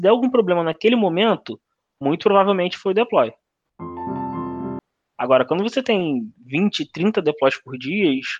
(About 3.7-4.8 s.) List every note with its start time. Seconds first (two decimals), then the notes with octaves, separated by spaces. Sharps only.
3.79 F2 C6
3.97 A5
4.07 C3 G3
4.16 A5
4.33 F2 C6
4.60 C3 G3